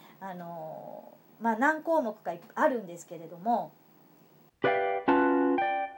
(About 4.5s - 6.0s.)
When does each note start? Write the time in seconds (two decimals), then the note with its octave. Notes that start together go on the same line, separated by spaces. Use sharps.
4.64 G4 B4 D5 E5 F5 G5
5.08 C#4 F4 F#4 B4 A5
5.58 D5 G5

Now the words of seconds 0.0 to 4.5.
あの、まあ、何項目かあるんですけれども、